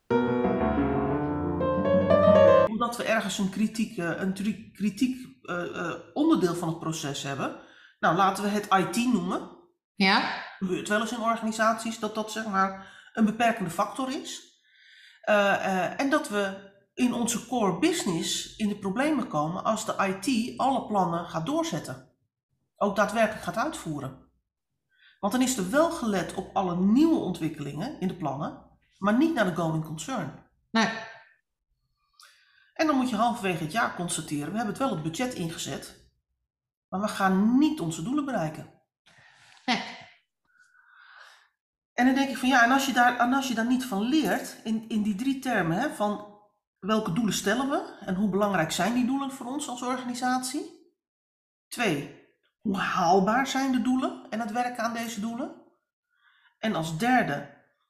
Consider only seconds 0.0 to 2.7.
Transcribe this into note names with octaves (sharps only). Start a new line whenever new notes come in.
B2 A#4
B2
C2
D2
C#3
D2
D3
F2
F3
D3 C5
G2
C#5
G2
C#5
G2 D5
G2 D#5
C#5
E3 C5